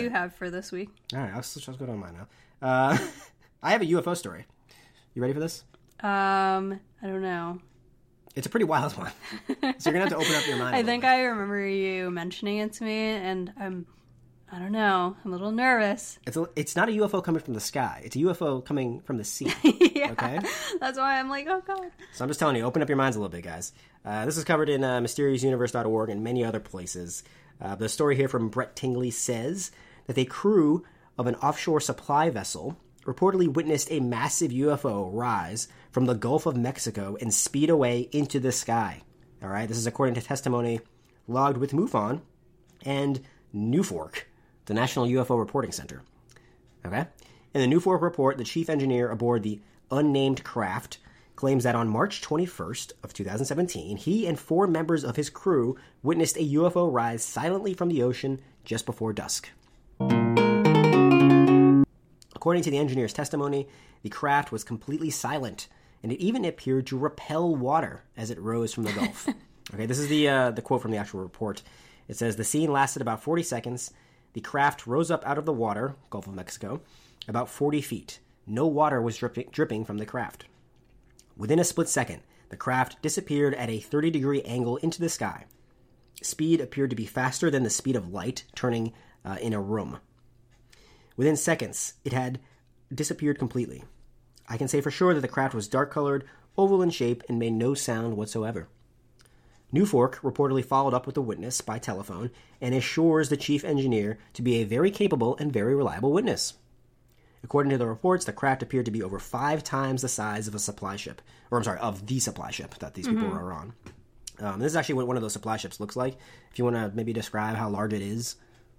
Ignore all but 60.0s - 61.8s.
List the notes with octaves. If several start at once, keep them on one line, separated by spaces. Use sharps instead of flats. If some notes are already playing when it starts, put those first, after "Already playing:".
Already playing: C2 A#4
A#2
G#3 A#4
D#3 A#4
A4
A#4
C#3 F#4
F4
C#3
F4
C#3 F#4